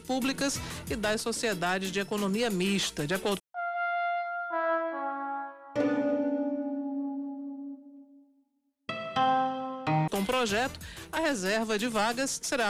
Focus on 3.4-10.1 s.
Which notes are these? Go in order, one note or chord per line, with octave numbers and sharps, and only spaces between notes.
F5
E4
C#4
B3 C#4 D4
E5
C4
D#3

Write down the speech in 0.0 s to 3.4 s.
públicas e das sociedades de economia mista. De acordo